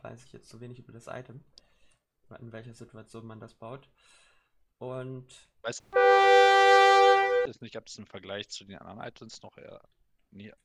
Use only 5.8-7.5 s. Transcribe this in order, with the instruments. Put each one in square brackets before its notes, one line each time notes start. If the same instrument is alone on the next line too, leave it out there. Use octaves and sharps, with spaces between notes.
[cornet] G4 [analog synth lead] B4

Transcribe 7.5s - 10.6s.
jetzt nicht, ob es im Vergleich zu den anderen Items noch eher, nie,